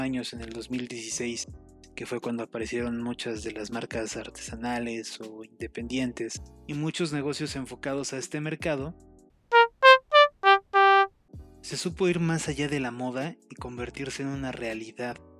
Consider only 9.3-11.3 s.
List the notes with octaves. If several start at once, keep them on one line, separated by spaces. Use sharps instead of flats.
A#4
C5
D5
G4
G4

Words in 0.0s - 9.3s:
años en el 2016, que fue cuando aparecieron muchas de las marcas artesanales o independientes y muchos negocios enfocados a este mercado,